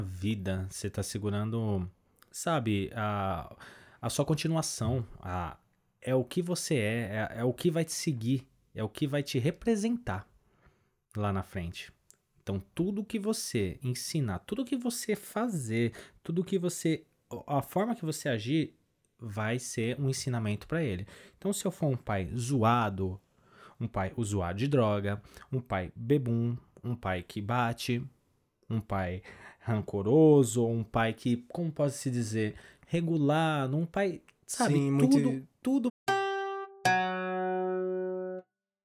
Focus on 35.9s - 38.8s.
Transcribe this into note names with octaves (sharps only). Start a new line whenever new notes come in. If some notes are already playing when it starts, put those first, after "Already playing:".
G4
F#3